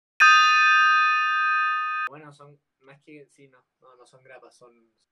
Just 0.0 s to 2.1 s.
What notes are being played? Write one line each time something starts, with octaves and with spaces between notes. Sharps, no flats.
D#6 G6 A6 D#7